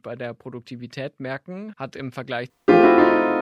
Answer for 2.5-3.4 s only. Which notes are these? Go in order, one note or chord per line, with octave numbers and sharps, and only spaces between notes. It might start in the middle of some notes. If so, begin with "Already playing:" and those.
F3 A3 C4 F4 G4
E4 F#4
D#4 F4